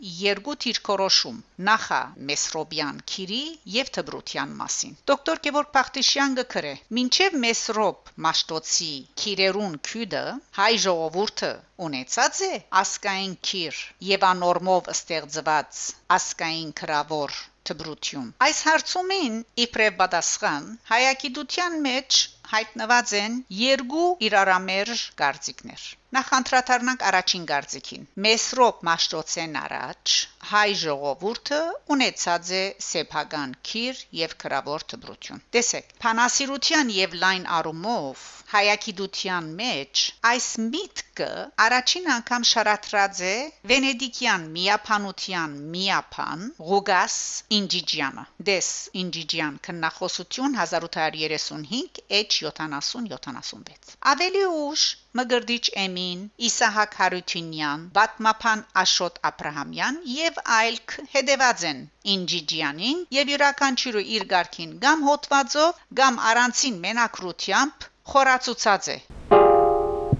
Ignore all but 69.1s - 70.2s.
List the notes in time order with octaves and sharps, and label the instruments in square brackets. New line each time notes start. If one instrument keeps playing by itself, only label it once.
[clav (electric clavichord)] F4 G4 G#4 D5 F5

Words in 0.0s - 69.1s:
երկու թիրքորոշում՝ նախա Մեսրոբյան քիրի եւ Թբրության մասին։ Դոկտոր Գևորգ Փախտիշյան գկրե. «Մինչև Մեսրոբ Մաշտոցի քիրերուն քյուդը հայ ժողովուրդը ունեցած է ասկային քիր եւ անորմով ստեղծված ասկային քրավոր թբրություն այս հարցումին իբրև պատասխան հայագիտության մեջ հայտնված են երկու իրարամերժ գարձիկներ նախ անդրադառնանք առաջին գարձիկին մեսրոպ մաշտոցեն առաջ հայ ժողովուրդը ունեցած է սեփական քիր եւ քրավոր թբրություն տեսեք փանասիրության եւ լայն արումով հայագիտության մեջ այս միտքը առաջին անգամ շարադրած է վենեդիկյան միապանության միապան Ռուգաս Ինջիջյանը դես Ինջիջյան քննախոսություն 1835 H7076 ավելի ուշ Մգրդիչ Էմին, Իսահակ Հարությունյան, Բատմապան Աշոտ Աբ รา համյան եւ այլ հետեված են Ինջիջյանին եւ յուրաքանչյուրը իր ղարքին կամ հոտվածով կամ առանցին մենակրությամբ խորացուցած է